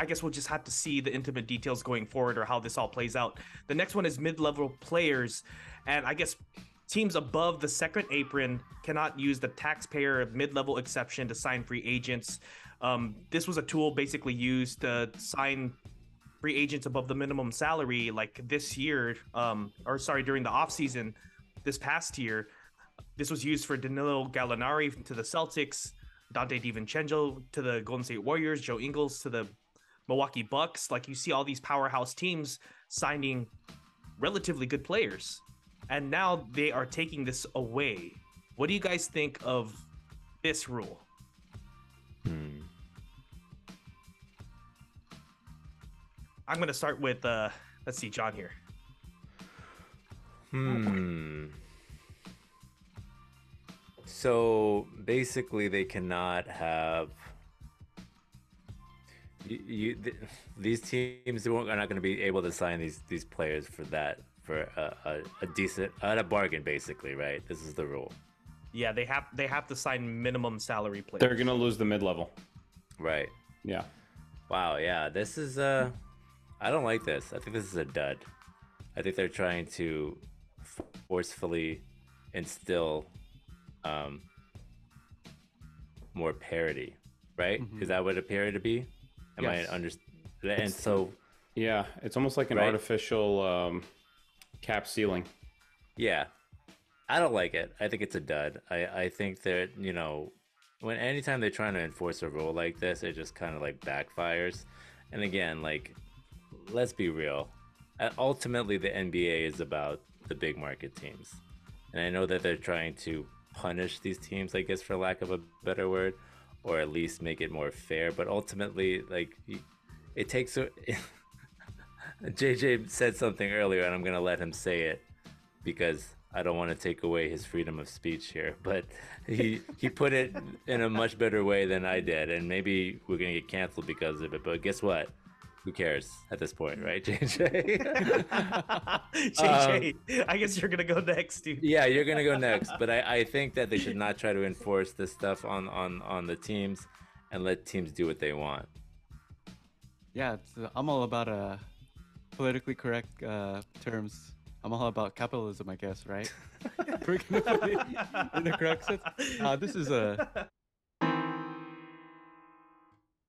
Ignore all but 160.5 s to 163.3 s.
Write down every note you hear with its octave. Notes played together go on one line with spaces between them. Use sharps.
D#3 E3 C4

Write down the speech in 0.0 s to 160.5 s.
I guess we'll just have to see the intimate details going forward or how this all plays out. The next one is mid-level players, and I guess teams above the second apron cannot use the taxpayer mid-level exception to sign free agents. Um, this was a tool basically used to sign free agents above the minimum salary, like this year, um, or sorry, during the offseason this past year. This was used for Danilo Gallinari to the Celtics, Donte DiVincenzo to the Golden State Warriors, Joe Ingles to the Milwaukee Bucks. Like you see all these powerhouse teams signing relatively good players. And now they are taking this away. What do you guys think of this rule? Hmm. I'm going to start with, uh, let's see, John here. Hmm. So basically, they cannot have. You, you th- these teams are not going to be able to sign these these players for that for a, a, a decent at a bargain, basically, right? This is the rule, Yeah, they have they have to sign minimum salary players. They're gonna lose the mid level. right? Yeah. Wow, yeah, this is uh I don't like this. I think this is a dud. I think they're trying to forcefully instill um more parity, right? Is that what it appeared to be? Am Yes. I under and so Yeah. It's almost like an Right. artificial um, cap ceiling. Yeah. I don't like it. I think it's a dud. I, I think that, you know, when anytime they're trying to enforce a rule like this, it just kind of like backfires. And again, like, let's be real. Uh, Ultimately, the NBA is about the big market teams. And I know that they're trying to punish these teams, I guess, for lack of a better word, or at least make it more fair. But ultimately, like, it takes a. JJ said something earlier, and I'm going to let him say it because I don't want to take away his freedom of speech here, but he he put it in a much better way than I did, and maybe we're gonna get canceled because of it. But guess what? Who cares at this point, right, JJ? JJ, I guess you're gonna go next, dude. yeah, you're gonna go next, but I, I think that they should not try to enforce this stuff on on on the teams and let teams do what they want. Yeah, it's, uh, I'm all about uh, politically correct uh, terms. I'm all about capitalism, I guess, right? In the correct sense. Uh, this is a